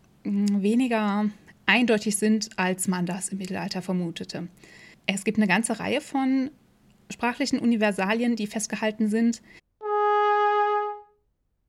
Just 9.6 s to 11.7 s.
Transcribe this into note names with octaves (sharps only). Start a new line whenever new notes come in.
G#4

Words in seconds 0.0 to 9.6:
hm, weniger eindeutig sind, als man das im Mittelalter vermutete. Es gibt eine ganze Reihe von sprachlichen Universalien, die festgehalten sind.